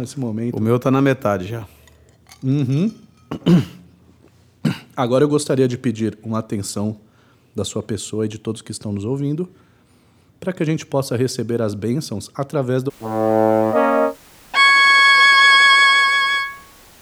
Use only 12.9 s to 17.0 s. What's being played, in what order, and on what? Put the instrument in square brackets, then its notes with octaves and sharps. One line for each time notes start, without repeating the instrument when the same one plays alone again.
[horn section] A2
A#3 C#4 A#4 D#5
[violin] C#6 G#6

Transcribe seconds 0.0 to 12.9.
esse momento. o meu tá na metade já. Uhum. Agora eu gostaria de pedir uma atenção da sua pessoa e de todos que estão nos ouvindo, para que a gente possa receber as bênçãos através da